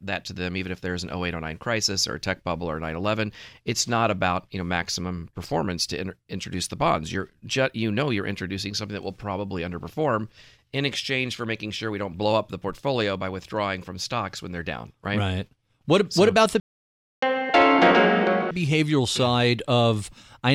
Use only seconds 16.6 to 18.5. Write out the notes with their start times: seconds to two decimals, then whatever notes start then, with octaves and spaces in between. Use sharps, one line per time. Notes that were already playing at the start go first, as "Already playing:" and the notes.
17.22 C4
17.54 C#4 D#4 F4 A4 F5
17.82 F3 F#3 A#3 C4 C#4 D#4
17.95 F#3 G#3 A#3
18.27 F#3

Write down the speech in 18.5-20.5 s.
behavioral side of? I